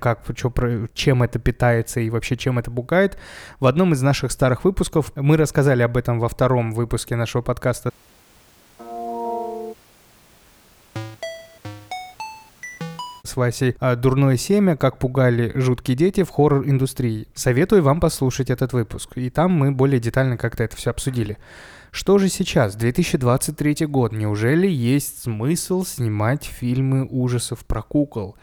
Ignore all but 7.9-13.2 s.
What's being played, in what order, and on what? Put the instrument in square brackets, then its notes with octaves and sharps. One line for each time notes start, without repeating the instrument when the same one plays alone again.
[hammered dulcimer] A#2
A#3
A3
[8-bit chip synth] A2
E5
G#2
F#5
A5
B6
E3
B5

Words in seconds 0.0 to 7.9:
как, что, чем это питается и вообще чем это пугает. В одном из наших старых выпусков мы рассказали об этом во втором выпуске нашего подкаста